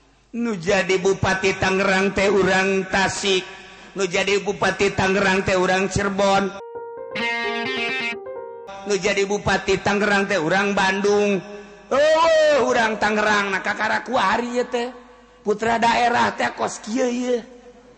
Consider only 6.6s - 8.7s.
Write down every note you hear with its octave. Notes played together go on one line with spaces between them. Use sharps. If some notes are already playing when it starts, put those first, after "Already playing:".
Already playing: A#4
A#4
C5
C5
G#3
A#3 A#4
G#4
C4 G4
A#3
C4
A#3
G4
C5
A#4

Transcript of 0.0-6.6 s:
nu jadi Bupati Tangerang teh urang Tasik. Nu jadi Bupati Tangerang teh urang Cirebon.